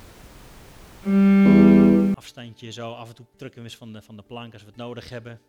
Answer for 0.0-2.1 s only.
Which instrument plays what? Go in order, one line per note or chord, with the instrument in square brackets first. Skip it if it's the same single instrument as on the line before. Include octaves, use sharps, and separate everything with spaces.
[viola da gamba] G3
[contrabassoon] E2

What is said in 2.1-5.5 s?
afstandje, zo af en toe drukken we eens van de, van de plank als we het nodig hebben.